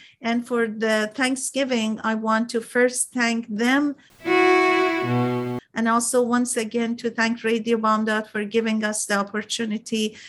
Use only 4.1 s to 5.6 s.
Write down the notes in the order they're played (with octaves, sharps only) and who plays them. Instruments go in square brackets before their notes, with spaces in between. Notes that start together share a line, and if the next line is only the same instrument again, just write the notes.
[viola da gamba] E4 F#4
B2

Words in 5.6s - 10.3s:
and also once again to thank Radio Bamdad for giving us the opportunity.